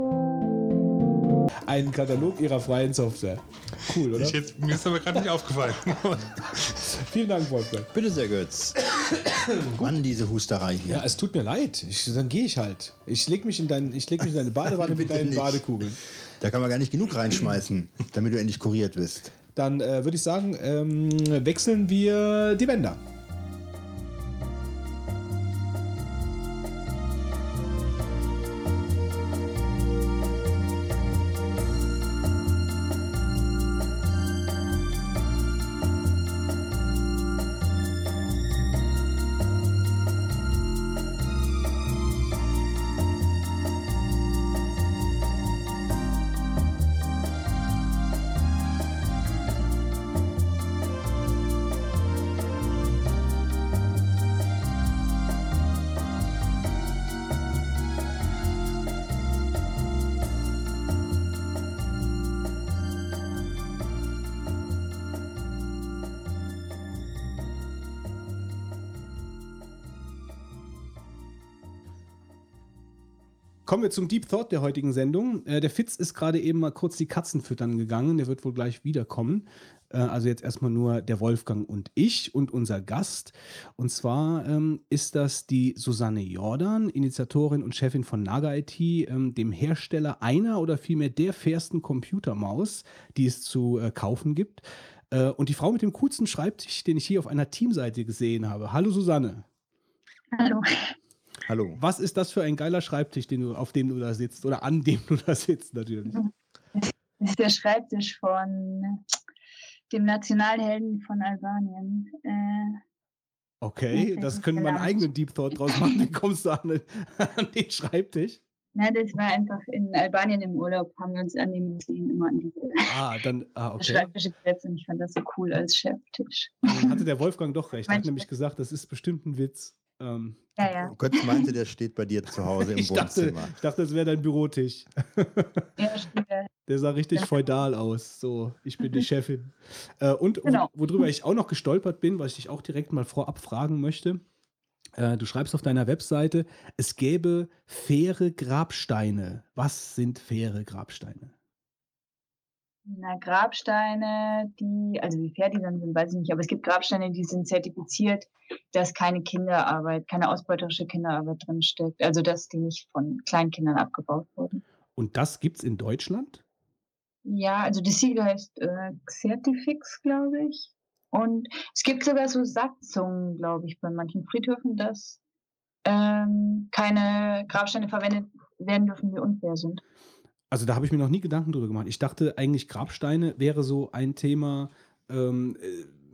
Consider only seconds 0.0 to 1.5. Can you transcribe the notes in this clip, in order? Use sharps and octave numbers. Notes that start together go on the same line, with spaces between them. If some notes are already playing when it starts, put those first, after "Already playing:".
Already playing: C4
E3
A3
F3 C4
D3 A#3
A#3
D3 C4